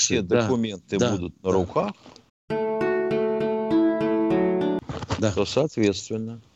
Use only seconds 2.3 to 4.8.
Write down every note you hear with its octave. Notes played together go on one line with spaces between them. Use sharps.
A3
F#4
A3
A3
E4
A3
F#3
D4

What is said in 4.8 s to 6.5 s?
да. то соответственно.